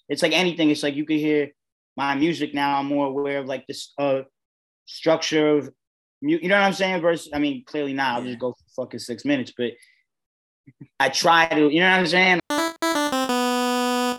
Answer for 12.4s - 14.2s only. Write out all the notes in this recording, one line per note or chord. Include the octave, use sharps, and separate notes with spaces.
D4
E4
E4
D4
C4
B3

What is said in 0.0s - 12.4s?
It's like anything. It's like you could hear my music now. I'm more aware of like this uh structure of mu- you know what I'm saying? Versus, I mean, clearly now I'll Yeah. just go for fucking six minutes, but I try to, you know what I'm saying?